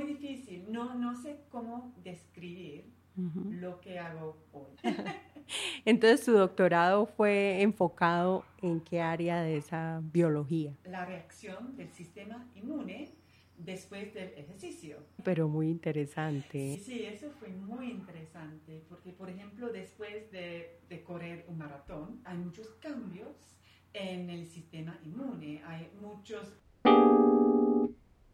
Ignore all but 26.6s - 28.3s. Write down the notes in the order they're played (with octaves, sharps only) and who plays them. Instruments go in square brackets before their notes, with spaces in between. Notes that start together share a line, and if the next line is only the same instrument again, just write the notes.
[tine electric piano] A#3 B3 D4 G4 G#4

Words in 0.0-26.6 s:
difícil, no, no sé cómo describir lo que hago hoy. Entonces, ¿tu doctorado fue enfocado en qué área de esa biología? La reacción del sistema inmune después del ejercicio. Pero muy interesante. Sí, sí, eso fue muy interesante, porque por ejemplo, después de, de correr un maratón, hay muchos cambios en el sistema inmune. Hay muchos,